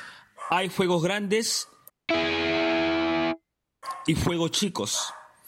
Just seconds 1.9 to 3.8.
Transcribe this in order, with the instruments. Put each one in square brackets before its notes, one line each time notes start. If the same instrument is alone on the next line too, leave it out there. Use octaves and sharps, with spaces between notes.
[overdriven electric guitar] E4 G#4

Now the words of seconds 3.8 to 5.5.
y fuegos chicos